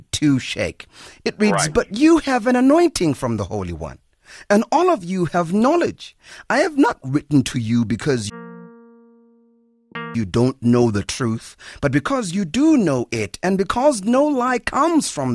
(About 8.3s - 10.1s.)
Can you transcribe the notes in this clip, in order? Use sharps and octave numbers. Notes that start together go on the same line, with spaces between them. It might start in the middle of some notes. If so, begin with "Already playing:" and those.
Already playing: F3 A#3
E3 A#3